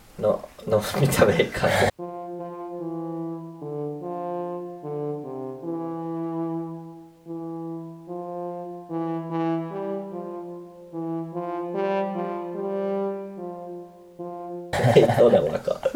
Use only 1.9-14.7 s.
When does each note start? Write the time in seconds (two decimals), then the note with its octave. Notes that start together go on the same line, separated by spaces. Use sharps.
1.99 F3
2.40 F3
2.80 E3
3.62 D3
4.02 F3
4.83 D3
5.24 C3
5.64 E3
7.27 E3
8.08 F3
8.90 E3
9.31 E3
9.71 G3
10.12 F3
10.93 E3
11.34 F3
11.74 G3
12.15 F3
12.55 G3
13.37 F3
14.19 F3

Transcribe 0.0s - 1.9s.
No, no mitä veikkaa?